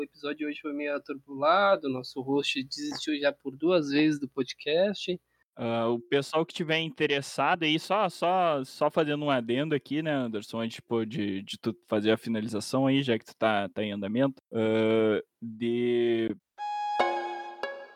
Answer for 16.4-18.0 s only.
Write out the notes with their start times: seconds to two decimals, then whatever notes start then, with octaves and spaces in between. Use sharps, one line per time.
16.59 G#5
16.99 F4 C#5 F#5
17.63 C#5